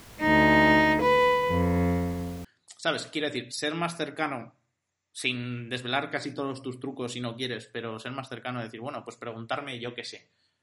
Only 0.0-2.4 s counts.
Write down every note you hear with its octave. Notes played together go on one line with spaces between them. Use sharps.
D2 D#4
B4
F2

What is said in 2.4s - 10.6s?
¿Sabes? Quiero decir, ser más cercano sin desvelar casi todos tus trucos si no quieres, pero ser más cercano y decir, bueno, pues preguntarme yo qué sé.